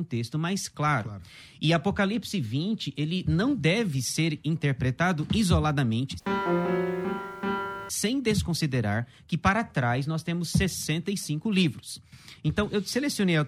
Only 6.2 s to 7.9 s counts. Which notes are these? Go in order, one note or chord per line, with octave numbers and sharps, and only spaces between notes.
G3
F3
F#3
G3
G3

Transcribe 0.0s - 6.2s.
um texto mais claro. claro. E Apocalipse 20, ele não deve ser interpretado isoladamente,